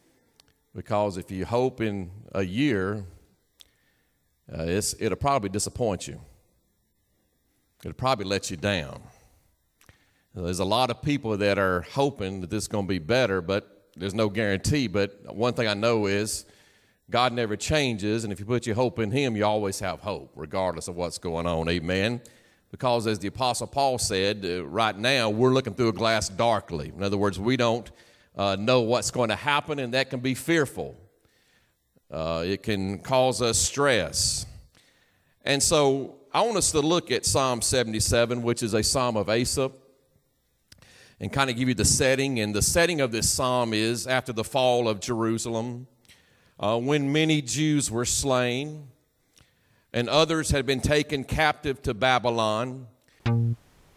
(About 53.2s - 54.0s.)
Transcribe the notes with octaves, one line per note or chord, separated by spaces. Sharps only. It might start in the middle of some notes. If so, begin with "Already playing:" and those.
A#2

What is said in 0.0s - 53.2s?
Because if you hope in a year, uh, it'll probably disappoint you. It'll probably let you down. There's a lot of people that are hoping that this is going to be better, but there's no guarantee. But one thing I know is God never changes, and if you put your hope in Him, you always have hope, regardless of what's going on. Amen. Because, as the Apostle Paul said, uh, right now we're looking through a glass darkly. In other words, we don't uh, know what's going to happen, and that can be fearful. Uh, it can cause us stress. And so, I want us to look at Psalm 77, which is a psalm of Asaph, and kind of give you the setting. And the setting of this psalm is after the fall of Jerusalem, uh, when many Jews were slain and others had been taken captive to Babylon.